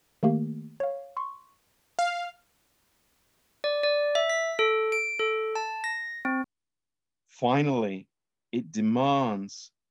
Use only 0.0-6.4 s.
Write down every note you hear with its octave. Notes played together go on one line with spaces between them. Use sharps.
D#3 A3 A#3 G4
C#5 F5
C6 C#6
F5
D5
D5
E5
B6
A4
D7
A4
A5
A#6
C4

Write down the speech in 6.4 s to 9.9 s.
Finally, it demands